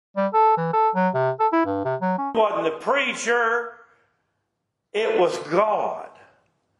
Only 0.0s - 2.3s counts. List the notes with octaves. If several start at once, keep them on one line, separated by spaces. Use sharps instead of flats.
G3
A4
E3
A4
F#3
C3
A4
E4
G2
C3
F#3
C#4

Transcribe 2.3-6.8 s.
wasn't the preacher. It was God.